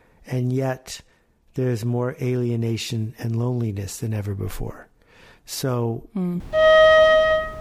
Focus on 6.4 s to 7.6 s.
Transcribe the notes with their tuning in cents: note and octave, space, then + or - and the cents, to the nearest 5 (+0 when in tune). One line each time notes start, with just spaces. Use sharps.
D#5 +20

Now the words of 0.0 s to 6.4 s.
And yet, there's more alienation and loneliness than ever before. So Hmm.